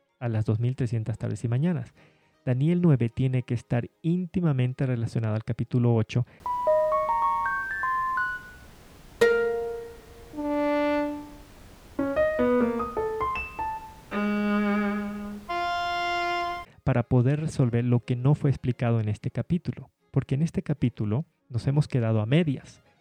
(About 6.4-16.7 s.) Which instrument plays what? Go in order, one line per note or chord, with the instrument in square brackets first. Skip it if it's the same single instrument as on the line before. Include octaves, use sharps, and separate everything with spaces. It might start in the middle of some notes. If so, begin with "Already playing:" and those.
[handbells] B5
D#5
C#6
A#5
C#6
G6
A6
C6
F#6
[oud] A#4 F5
[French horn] D4
[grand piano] C#4
D#5
B3
A#3
D#6
A4
C6
E7
A5
[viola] G#3
[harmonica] F5 C6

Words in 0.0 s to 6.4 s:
a las 2300 tardes y mañanas. Daniel 9 tiene que estar íntimamente relacionado al capítulo 8